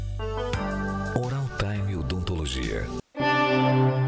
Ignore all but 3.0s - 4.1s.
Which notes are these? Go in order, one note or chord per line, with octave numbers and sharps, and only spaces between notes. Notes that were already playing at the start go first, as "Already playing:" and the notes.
C3 D4